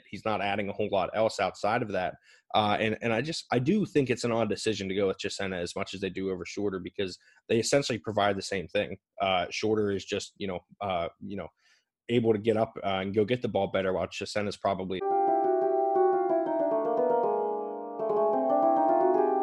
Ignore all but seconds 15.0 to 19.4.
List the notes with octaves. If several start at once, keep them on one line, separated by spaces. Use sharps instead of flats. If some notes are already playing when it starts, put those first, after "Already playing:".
Already playing: D4 G4
F4
E4
F#4
G4
F#4
F4
E4
D#4
D4
A3
A#3
B3
A#3
G#3
A3
G#3
A3
C4
D4
E4
D#4
F4
F#4
G4 G#4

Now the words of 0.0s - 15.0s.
He's not adding a whole lot else outside of that. Uh, and and I just I do think it's an odd decision to go with Chisena as much as they do over Shorter because they essentially provide the same thing. Uh, Shorter is just you know uh, you know able to get up uh, and go get the ball better, while Chisena is probably